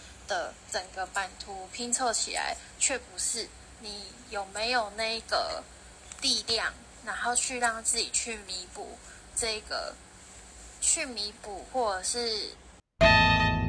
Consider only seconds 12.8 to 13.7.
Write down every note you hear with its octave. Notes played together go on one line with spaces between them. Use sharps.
G#1 E2 A2 D#5 E5 A5